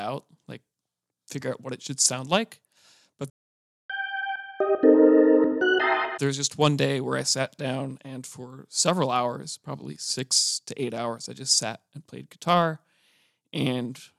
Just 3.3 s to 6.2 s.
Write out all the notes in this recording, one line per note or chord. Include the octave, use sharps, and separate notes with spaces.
G5
G4 D#5
C4 D#4 A4 A#4
F#4 F#6
E5 G5 A5 A#5 C6 D#6